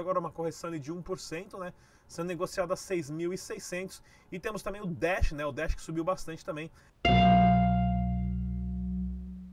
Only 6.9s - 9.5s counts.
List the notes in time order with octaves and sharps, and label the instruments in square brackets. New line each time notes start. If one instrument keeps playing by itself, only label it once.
[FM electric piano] C2 B2 F#3 [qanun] F5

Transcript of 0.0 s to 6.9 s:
Agora uma correção de 1%, né? Sendo negociado a 6.600. E temos também o Dash, né? O Dash que subiu bastante também,